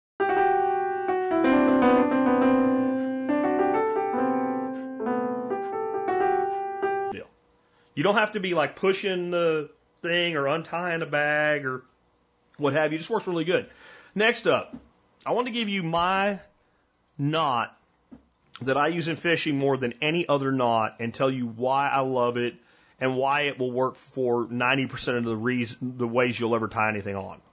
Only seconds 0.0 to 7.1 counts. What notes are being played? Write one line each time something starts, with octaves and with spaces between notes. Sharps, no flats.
G4
F#4
G4
F#4
E4
C4
D4
C4
B3
D4
C4
B3
C4
D4
F#4
G4
A4
G4
B3
C4
A3
B3
G4
A4
G4
F#4
G4
G4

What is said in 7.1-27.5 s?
deal. You don't have to be like pushing the thing or untying a bag or what have you. It just works really good. Next up, I want to give you my knot that I use in fishing more than any other knot and tell you why I love it and why it will work for 90% of the reason, the ways you'll ever tie anything on.